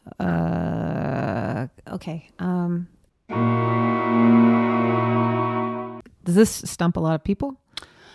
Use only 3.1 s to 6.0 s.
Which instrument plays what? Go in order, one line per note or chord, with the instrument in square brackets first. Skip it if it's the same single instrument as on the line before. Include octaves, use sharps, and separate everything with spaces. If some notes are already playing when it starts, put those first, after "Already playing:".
[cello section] A#2 [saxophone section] D#4 E4 F#4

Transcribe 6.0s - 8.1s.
does this stump a lot of people?